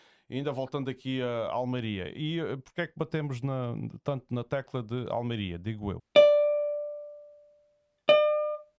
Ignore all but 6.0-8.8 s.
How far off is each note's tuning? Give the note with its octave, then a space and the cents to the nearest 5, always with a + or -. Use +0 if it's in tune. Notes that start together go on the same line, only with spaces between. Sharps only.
D5 +5
D5 +40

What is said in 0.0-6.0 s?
e ainda voltando aqui a Almeria. E uh, porquê é que batemos na, tanto na tecla de Almeria, digo eu?